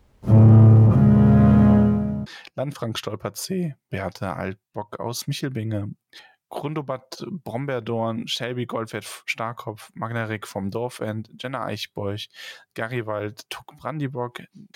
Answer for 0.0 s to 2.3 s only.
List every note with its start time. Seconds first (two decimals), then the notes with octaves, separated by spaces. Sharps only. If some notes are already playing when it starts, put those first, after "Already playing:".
0.25 F#1 D2 A2
0.93 E2 A#2 C#3 G#3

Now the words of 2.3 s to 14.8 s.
Landfrank Stolperzee, Bertha Altbock aus Michelbinge, Grundobat Brombeerdorn, Shelby Goldwert Starkopf, Magnarik vom Dorfend, Jenna Eichbeuch, Garibald Tuck Brandibock,